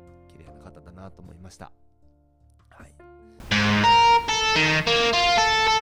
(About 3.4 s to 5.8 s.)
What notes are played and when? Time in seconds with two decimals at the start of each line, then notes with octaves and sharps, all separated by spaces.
3.52 G#2
3.84 A#4
4.29 A4
4.56 D#3
4.87 A#3
5.13 F4
5.38 A4
5.68 A4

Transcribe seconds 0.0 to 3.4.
綺麗な方だなと思いました。はい。